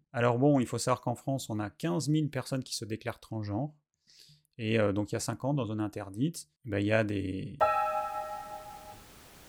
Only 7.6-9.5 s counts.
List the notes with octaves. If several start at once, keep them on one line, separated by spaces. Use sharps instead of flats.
D#5 G5 G#5 E6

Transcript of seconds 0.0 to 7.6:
Alors bon, il faut savoir qu'en France, on a 15 000 personnes qui se déclarent transgenres. Et euh, donc il y a 5 ans, dans Zone Interdite, bah, il y a